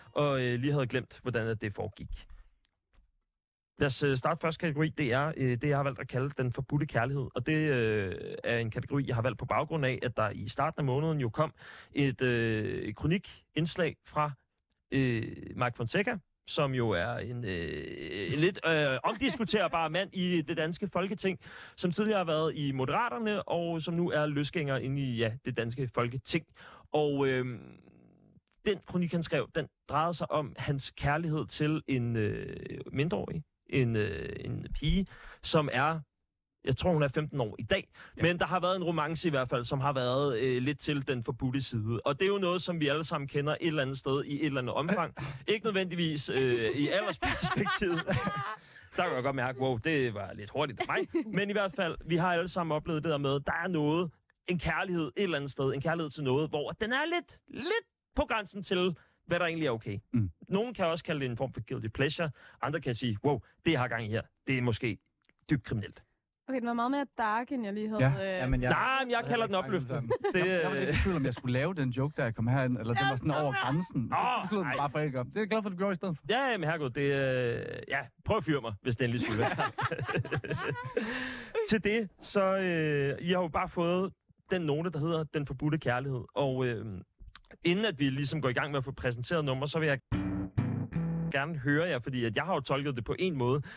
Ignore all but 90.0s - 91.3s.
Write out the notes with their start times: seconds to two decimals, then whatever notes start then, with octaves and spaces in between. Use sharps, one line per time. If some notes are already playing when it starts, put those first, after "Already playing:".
90.11 A#1 F#2 E3 D4
90.57 G#2 C3 E3 A#3
90.92 D2 E3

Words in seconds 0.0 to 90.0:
og øh, lige havde glemt, hvordan at det foregik. Lad os øh, starte første kategori. Det er øh, det, jeg har valgt at kalde den forbudte kærlighed. Og det øh, er en kategori, jeg har valgt på baggrund af, at der i starten af måneden jo kom et øh, kronikindslag fra øh, Mark Fonseca, som jo er en, øh, en lidt øh, omdiskuterbar mand i det danske folketing, som tidligere har været i Moderaterne, og som nu er løsgænger inde i ja, det danske folketing. Og øh, den kronik, han skrev, den drejede sig om hans kærlighed til en øh, mindreårig, en, øh, en pige, som er jeg tror, hun er 15 år i dag. Ja. Men der har været en romance i hvert fald, som har været øh, lidt til den forbudte side. Og det er jo noget, som vi alle sammen kender et eller andet sted i et eller andet omfang. Ikke nødvendigvis øh, i aldersperspektivet. Der kan jeg godt mærke, wow, det var lidt hurtigt af mig. Men i hvert fald, vi har alle sammen oplevet det der med, der er noget, en kærlighed et eller andet sted, en kærlighed til noget, hvor den er lidt, lidt på grænsen til, hvad der egentlig er okay. Mm. Nogen kan også kalde det en form for guilty pleasure. Andre kan sige, wow, det jeg har gang i her, det er måske dybt kriminelt. Okay, den var meget mere dark, end jeg lige havde. Ja. øh, Ja, men jeg, Nej, men jeg kalder den opløftende. Det, Jeg var lidt øh, i tvivl, om jeg skulle lave den joke, da jeg kom herind, eller det var sådan over grænsen. Åh, Jeg nej. bare for ikke om. Det er jeg glad for, at du gjorde i stedet for. ja, men herregud, det øh, ja, prøv at fyre mig, hvis det endelig skulle være. Til det, så øh, I har jo bare fået den note, der hedder Den Forbudte Kærlighed. Og øh, inden at vi ligesom går i gang med at få præsenteret nummer, så vil jeg